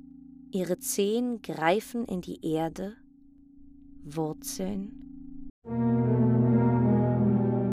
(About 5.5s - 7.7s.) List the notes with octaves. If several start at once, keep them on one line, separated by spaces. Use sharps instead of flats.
E2 B2 A#3
A3
A#3
G#3
G3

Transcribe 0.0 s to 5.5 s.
Ihre Zehen greifen in die Erde, Wurzeln,